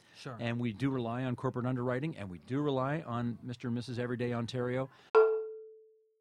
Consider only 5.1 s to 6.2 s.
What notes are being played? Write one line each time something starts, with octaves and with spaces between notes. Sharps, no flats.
A4